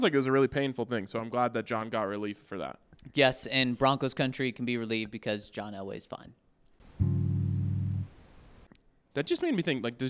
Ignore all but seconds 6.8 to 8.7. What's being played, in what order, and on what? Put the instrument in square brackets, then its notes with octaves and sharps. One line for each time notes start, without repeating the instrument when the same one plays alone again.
[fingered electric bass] G2 C#3 F3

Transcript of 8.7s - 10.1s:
That just made me think. Like, does